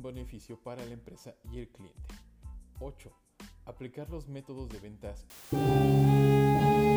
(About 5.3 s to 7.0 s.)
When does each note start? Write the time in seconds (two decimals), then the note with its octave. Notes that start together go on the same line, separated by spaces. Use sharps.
5.52 C#3 G4
5.61 D3
5.68 C#2 C#3
6.06 G#4
6.55 D#3
6.58 D2 D3 G#4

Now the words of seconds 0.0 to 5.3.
beneficio para la empresa y el cliente. 8. Aplicar los métodos de ventas